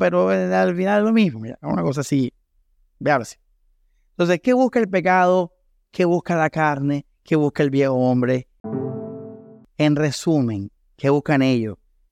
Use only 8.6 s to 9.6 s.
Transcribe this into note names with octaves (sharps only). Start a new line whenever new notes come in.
A2
C3
A3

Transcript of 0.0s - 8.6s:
pero al final es lo mismo. una cosa así. Veamos. Entonces, ¿qué busca el pecado? ¿Qué busca la carne? ¿Qué busca el viejo hombre?